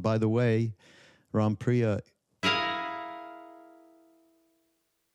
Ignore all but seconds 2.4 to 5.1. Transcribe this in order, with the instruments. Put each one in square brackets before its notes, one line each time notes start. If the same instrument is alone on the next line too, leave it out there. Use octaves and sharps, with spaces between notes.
[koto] E4 G#4 A#4 F5 F#5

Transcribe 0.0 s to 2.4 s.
By the way, Ram Priya,